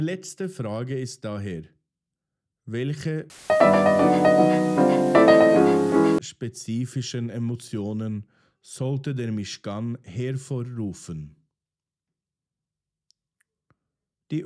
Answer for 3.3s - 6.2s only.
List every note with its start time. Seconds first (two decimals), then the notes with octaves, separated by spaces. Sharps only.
3.50 D#5
3.60 G2 D#3 G3 B3 D#4 D5 E5
3.74 D5
3.86 D#5
3.99 D3 F#3 B3 D#4 D5
4.25 D#5
4.38 D#3 F#3 B3
4.76 D3 G3 C4 F4
5.15 E3 A3 C4 E4 D5 E5
5.28 D#5
5.41 D#5
5.53 G#2 F3 G#3 C#4
5.92 E3 G#3 C#4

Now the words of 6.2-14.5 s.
spezifischen Emotionen sollte der Mishkan hervorrufen. Die